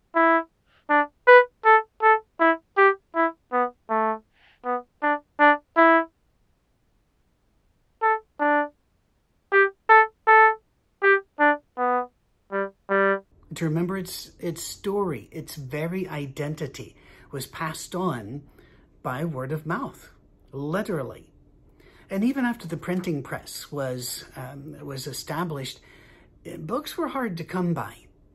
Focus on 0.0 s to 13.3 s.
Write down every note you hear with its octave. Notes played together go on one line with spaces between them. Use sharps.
E4
D4
B4
A4
A4
E4
G4
E4
B3
A3
B3
D4
D4
E4
A4
D4
G4
A4
A4
G4
D4
B3
G3
G3